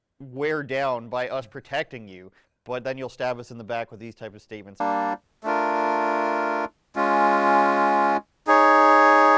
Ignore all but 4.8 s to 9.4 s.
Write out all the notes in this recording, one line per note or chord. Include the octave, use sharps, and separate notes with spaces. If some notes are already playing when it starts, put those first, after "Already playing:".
Already playing: G3 A#3 D4
A3 D4 F4 A#4
G#3 C#4 F4
D#4 G#4 C#5